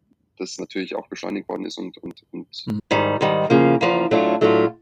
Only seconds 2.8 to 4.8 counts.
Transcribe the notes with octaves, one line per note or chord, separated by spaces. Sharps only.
G#2 D#3 G3
G#2 D#3 G3
E2 C#3 F3 A#3
E2 C#3 F3 A#3
A2 F#3 A3 D4 F4
A2 F#3 A3 D4 F4